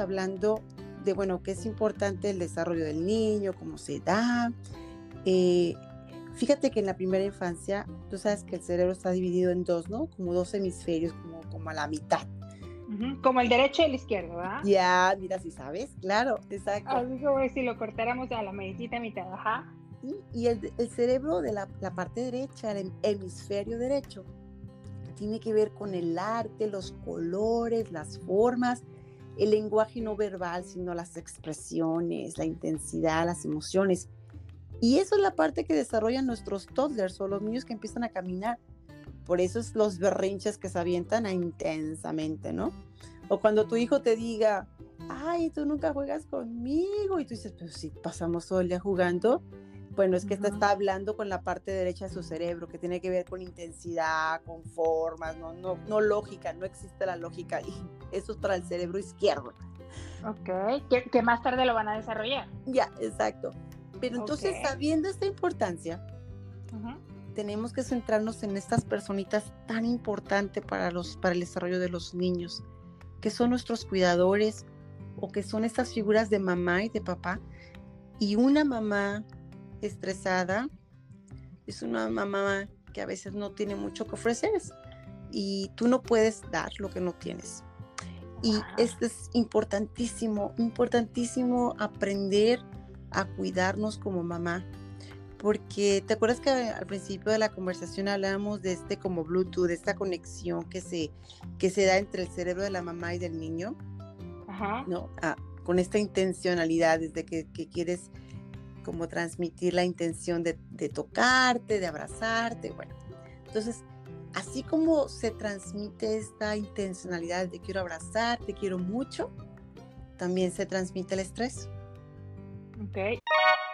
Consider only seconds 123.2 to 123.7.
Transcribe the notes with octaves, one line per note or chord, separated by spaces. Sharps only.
D#5 F#5 A#5 C#6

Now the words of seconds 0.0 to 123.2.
hablando de, bueno, que es importante el desarrollo del niño, cómo se da. Eh, fíjate que en la primera infancia, tú sabes que el cerebro está dividido en dos, ¿no? Como dos hemisferios, como, como a la mitad. Como el derecho y el izquierdo, ¿verdad? Ya, mira, si sabes, claro, exacto. Así como si lo cortáramos a la medicita mitad, ajá. Y, el, cerebro de la, parte derecha, el hemisferio derecho, tiene que ver con el arte, los colores, las formas, el lenguaje no verbal, sino las expresiones, la intensidad, las emociones. Y eso es la parte que desarrollan nuestros toddlers o los niños que empiezan a caminar. Por eso es los berrinches que se avientan intensamente, ¿no? O cuando tu hijo te diga, ay, tú nunca juegas conmigo, y tú dices, pero si pasamos todo el día jugando, bueno, es que esta está hablando con la parte derecha de su cerebro, que tiene que ver con intensidad, con formas, no, no, no lógica, no existe la lógica y eso es para el cerebro izquierdo. Ok, que, más tarde lo van a desarrollar. Ya, exacto. Pero entonces, sabiendo esta importancia, tenemos que centrarnos en estas personitas tan importantes para, los, para el desarrollo de los niños, que son nuestros cuidadores o que son estas figuras de mamá y de papá. Y una mamá estresada, es una mamá que a veces no tiene mucho que ofrecer y tú no puedes dar lo que no tienes. Y esto es importantísimo, importantísimo aprender a cuidarnos como mamá. Porque te acuerdas que al principio de la conversación hablábamos de este como Bluetooth, de esta conexión que se, que se da entre el cerebro de la mamá y del niño. ¿no? Ah, con esta intencionalidad desde que, que quieres como transmitir la intención de, tocarte, de abrazarte, bueno. Entonces, así como se transmite esta intencionalidad de quiero abrazar, te quiero mucho, también se transmite el estrés. Ok,